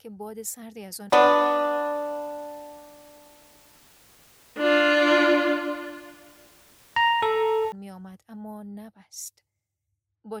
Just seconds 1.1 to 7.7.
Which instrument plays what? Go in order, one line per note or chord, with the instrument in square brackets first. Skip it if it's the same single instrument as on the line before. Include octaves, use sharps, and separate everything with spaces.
[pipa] B3 D4
[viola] D4 F4
[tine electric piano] A#5
A4